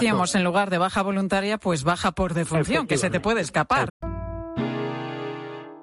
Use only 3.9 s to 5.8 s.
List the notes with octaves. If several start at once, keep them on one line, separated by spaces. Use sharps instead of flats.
A1 F#2 E4
C3 D#3 A#3 C4 D4 G#4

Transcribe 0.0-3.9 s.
decíamos, en lugar de baja voluntaria, pues baja por defunción, que se te puede escapar